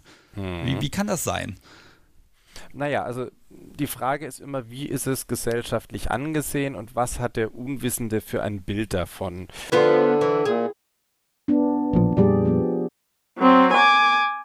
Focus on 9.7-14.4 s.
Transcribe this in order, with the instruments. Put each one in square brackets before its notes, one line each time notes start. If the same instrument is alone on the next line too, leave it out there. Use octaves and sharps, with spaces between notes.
[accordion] D3 [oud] F3 B3 F4
[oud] E3
[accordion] A#2 [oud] G#4
[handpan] B3 D4
[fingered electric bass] A1 A#2 F3
[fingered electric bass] F2 A#2 G3 [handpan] G4 G#4 D5
[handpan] F3 B3
[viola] F#3 C4
G#5 D6